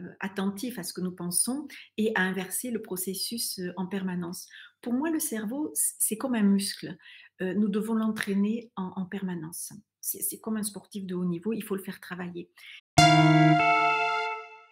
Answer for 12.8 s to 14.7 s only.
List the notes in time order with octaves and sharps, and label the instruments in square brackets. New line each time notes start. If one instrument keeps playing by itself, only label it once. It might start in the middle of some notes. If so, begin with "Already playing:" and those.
[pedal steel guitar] D#3 E4 [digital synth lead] F5
[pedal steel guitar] A4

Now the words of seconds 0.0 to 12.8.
attentif à ce que nous pensons et à inverser le processus euh, en permanence. Pour moi, le cerveau, c'est comme un muscle. Euh, nous devons l'entraîner en, permanence. C'est comme un sportif de haut niveau, il faut le faire travailler.